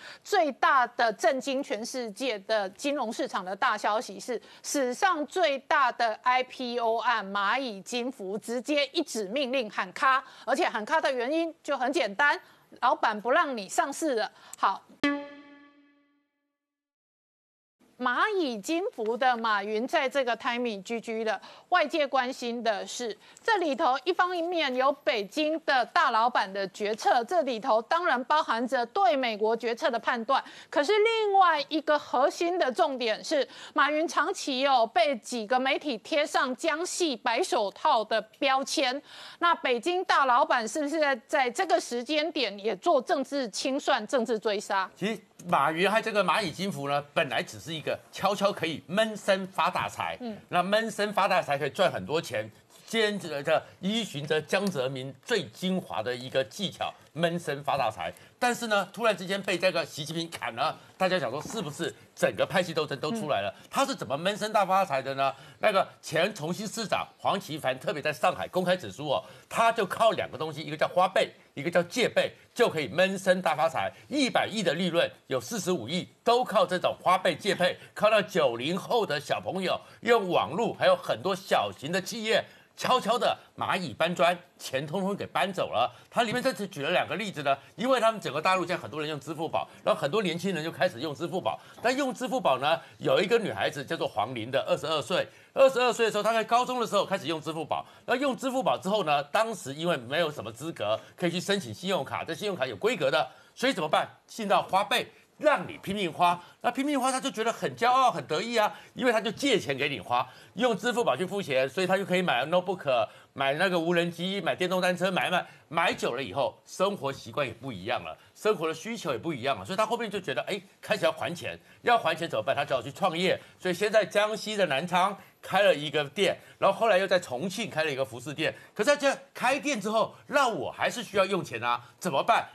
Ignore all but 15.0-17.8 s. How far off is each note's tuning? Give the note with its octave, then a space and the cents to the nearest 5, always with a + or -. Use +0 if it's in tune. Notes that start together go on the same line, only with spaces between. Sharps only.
D4 -45